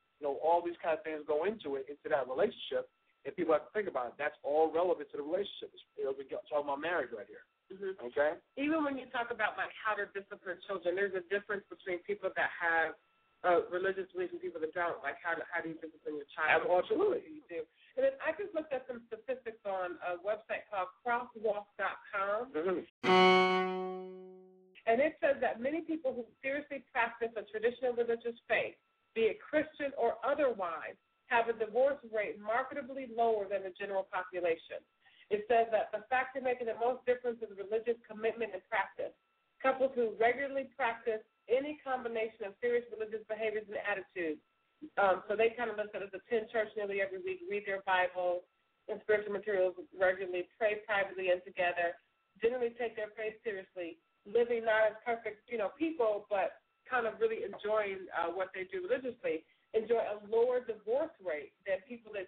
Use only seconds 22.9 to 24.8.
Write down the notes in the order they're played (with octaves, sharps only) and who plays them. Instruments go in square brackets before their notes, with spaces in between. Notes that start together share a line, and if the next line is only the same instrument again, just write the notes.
[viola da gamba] F#3